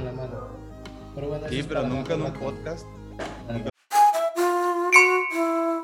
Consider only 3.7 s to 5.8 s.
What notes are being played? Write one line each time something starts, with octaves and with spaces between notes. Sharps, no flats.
G#5
E5
F4
F#4 C6 C#7 D7
E4